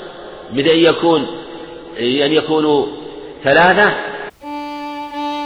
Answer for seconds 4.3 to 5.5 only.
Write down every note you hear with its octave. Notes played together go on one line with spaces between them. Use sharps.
D4
D4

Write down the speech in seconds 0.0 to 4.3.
بدأ يكون أن يكونوا ثلاثة